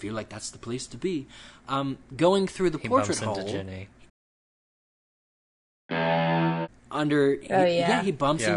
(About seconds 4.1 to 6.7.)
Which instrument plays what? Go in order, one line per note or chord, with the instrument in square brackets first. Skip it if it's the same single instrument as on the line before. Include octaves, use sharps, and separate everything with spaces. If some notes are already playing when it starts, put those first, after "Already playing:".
[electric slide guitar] E2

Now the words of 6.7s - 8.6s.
under Oh, yeah. he bumps Yeah.